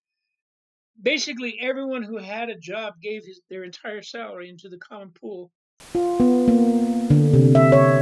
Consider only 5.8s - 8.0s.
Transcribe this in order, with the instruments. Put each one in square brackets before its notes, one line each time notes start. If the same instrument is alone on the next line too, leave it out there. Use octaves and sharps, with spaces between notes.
[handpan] F4
B3
A#3
D3
C3
E5
C#5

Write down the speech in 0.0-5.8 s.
basically everyone who had a job gave his, their entire salary into the common pool,